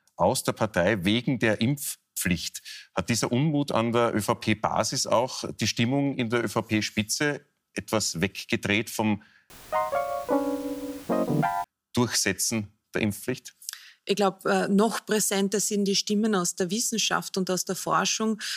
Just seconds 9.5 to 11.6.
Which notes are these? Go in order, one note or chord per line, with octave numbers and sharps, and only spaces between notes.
D#5 F#5 A#5 C6
C#5 D5 F5 C#6
C#4 D4 B4
F#3 A#3 C#4 E4 C5 D#5
D3 E3 F#3 A#3 B3
F5 G5 A5 B5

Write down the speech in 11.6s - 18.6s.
Durchsetzen der Impfpflicht? Ich glaube, äh, noch präsenter sind die Stimmen aus der Wissenschaft und aus der Forschung,